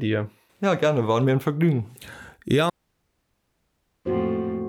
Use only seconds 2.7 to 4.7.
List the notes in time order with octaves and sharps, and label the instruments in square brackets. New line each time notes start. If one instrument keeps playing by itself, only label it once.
[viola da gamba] F2 A2 [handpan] A#3 F#4 C5